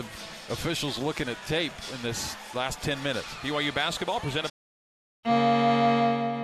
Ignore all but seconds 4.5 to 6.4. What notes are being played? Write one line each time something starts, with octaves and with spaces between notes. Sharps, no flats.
C#3 A#3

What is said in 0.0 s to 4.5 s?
of officials looking at tape in this last 10 minutes. BYU basketball presented